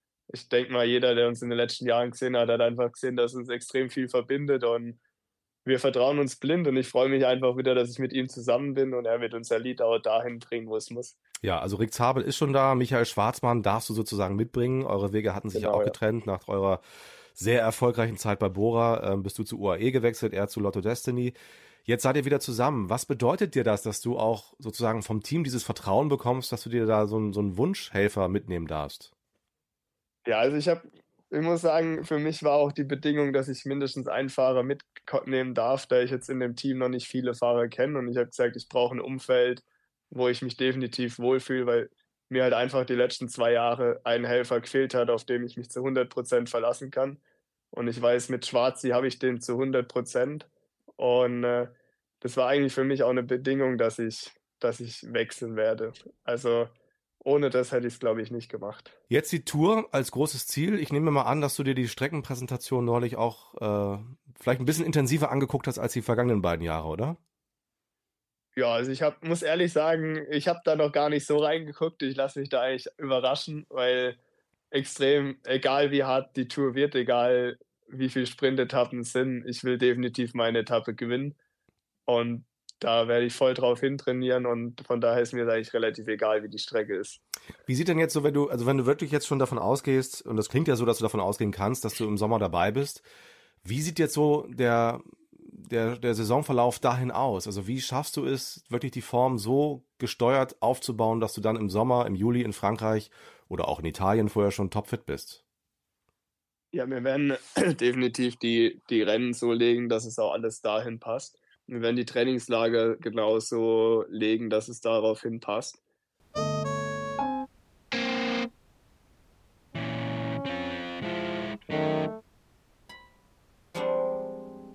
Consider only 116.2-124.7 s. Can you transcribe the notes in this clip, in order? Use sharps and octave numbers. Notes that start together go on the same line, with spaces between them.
G1 A3 D#5
C#5
C4 G#5
A#3 C4
A#2 E3 C#4
C4 F4
F3 G#3 E4
D#3 F#3 A3 C#4
B5
F3 G3 G#3 C4 D4 F#5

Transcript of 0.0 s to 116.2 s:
ich denke mal, jeder, der uns in den letzten Jahren gesehen hat, hat einfach gesehen, dass uns extrem viel verbindet. Und wir vertrauen uns blind und ich freue mich einfach wieder, dass ich mit ihm zusammen bin und er wird unser Lied auch dahin bringen, wo es muss. Ja, also Rick Zabel ist schon da, Michael Schwarzmann darfst du sozusagen mitbringen. Eure Wege hatten sich genau, ja auch ja. getrennt nach eurer sehr erfolgreichen Zeit bei Bora. Ähm, bist du zu UAE gewechselt, er zu Lotto Destiny. Jetzt seid ihr wieder zusammen. Was bedeutet dir das, dass du auch sozusagen vom Team dieses Vertrauen bekommst, dass du dir da so, einen, so einen Wunschhelfer mitnehmen darfst? Ja, also ich habe ich muss sagen, für mich war auch die Bedingung, dass ich mindestens einen Fahrer mitnehmen darf, da ich jetzt in dem Team noch nicht viele Fahrer kenne. Und ich habe gesagt, ich brauche ein Umfeld, wo ich mich definitiv wohlfühle, weil mir halt einfach die letzten zwei Jahre ein Helfer gefehlt hat, auf dem ich mich zu 100 Prozent verlassen kann. Und ich weiß, mit Schwarzi habe ich den zu 100 Prozent. Und äh, das war eigentlich für mich auch eine Bedingung, dass ich, dass ich wechseln werde. Also ohne das hätte ich es, glaube ich, nicht gemacht. Jetzt die Tour als großes Ziel. Ich nehme mal an, dass du dir die Streckenpräsentation neulich auch äh, vielleicht ein bisschen intensiver angeguckt hast als die vergangenen beiden Jahre, oder? Ja, also ich hab, muss ehrlich sagen, ich habe da noch gar nicht so reingeguckt. Ich lasse mich da eigentlich überraschen, weil extrem, egal wie hart die Tour wird, egal wie viele Sprintetappen es sind, ich will definitiv meine Etappe gewinnen. Und da werde ich voll drauf hintrainieren und von daher ist mir eigentlich relativ egal, wie die Strecke ist. Wie sieht denn jetzt so, wenn du, also wenn du wirklich jetzt schon davon ausgehst, und das klingt ja so, dass du davon ausgehen kannst, dass du im Sommer dabei bist, wie sieht jetzt so der, der, der Saisonverlauf dahin aus? Also wie schaffst du es, wirklich die Form so gesteuert aufzubauen, dass du dann im Sommer, im Juli in Frankreich oder auch in Italien vorher schon topfit bist? Ja, wir werden definitiv die, die Rennen so legen, dass es auch alles dahin passt. Wir werden die Trainingslager genauso legen, dass es daraufhin passt.